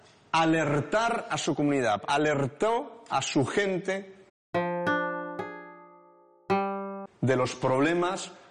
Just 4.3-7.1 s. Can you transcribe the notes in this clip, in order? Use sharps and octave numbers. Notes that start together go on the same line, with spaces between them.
F3
D4
G#4
G3